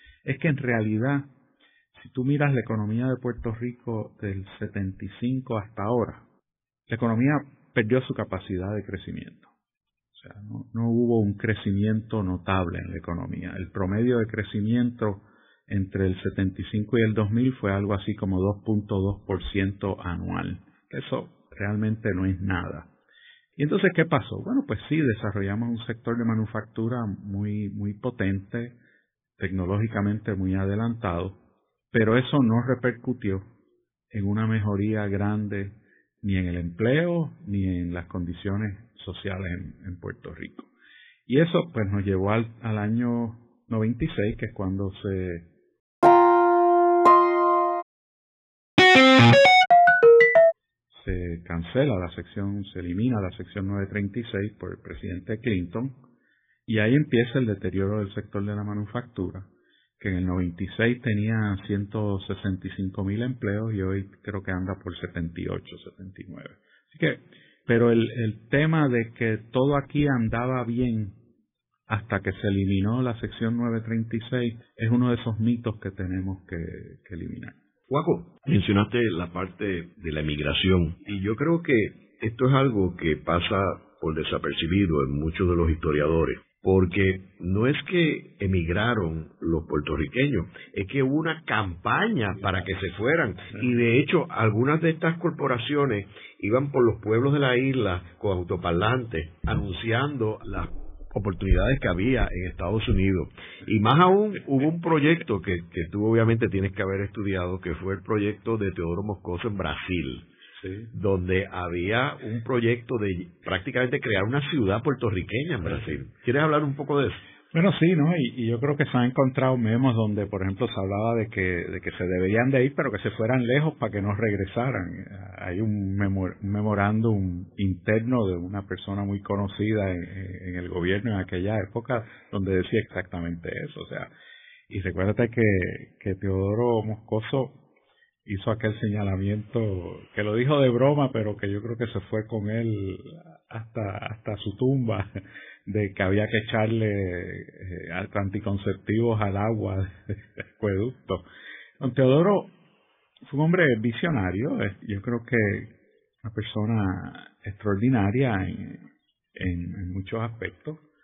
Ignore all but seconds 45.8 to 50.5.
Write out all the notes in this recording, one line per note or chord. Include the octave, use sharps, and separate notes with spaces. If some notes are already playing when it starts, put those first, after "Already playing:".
F4 G5 A#5
D#5 C6
F#4
C4
A#2
C#5
F#5
F5
F#6
A#4
B6
E5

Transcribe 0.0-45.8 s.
es que en realidad, si tú miras la economía de Puerto Rico del 75 hasta ahora, la economía perdió su capacidad de crecimiento. O sea, no, no hubo un crecimiento notable en la economía. El promedio de crecimiento entre el 75 y el 2000 fue algo así como 2.2% anual. Eso realmente no es nada. Y entonces, ¿qué pasó? Bueno, pues sí, desarrollamos un sector de manufactura muy, muy potente, tecnológicamente muy adelantado, pero eso no repercutió en una mejoría grande ni en el empleo ni en las condiciones sociales en, Puerto Rico. Y eso pues nos llevó al, al, año 96, que es cuando se,